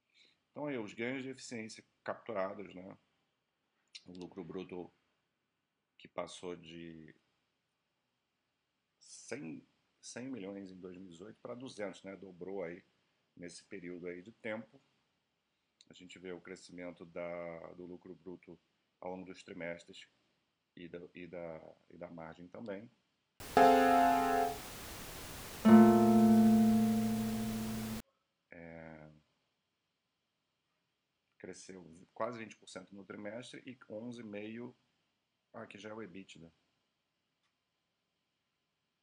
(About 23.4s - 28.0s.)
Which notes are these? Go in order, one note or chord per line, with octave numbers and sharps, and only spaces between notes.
C4 G#4 A4 F5 F#5 G#5
A#2 A3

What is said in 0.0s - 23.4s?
Então aí, os ganhos de eficiência capturados, né? O lucro bruto que passou de 100, 100 milhões em 2018 para 200, né? Dobrou aí nesse período aí de tempo. A gente vê o crescimento da, do lucro bruto ao longo dos trimestres e da, e da, e da margem também.